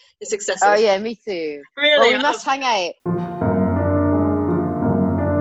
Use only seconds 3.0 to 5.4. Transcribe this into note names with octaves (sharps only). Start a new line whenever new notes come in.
F3
F#2
D4
G#3
F3
F#2
D4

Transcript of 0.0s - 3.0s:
it's excessive. Oh yeah, me too. Really? Well, we must hang out.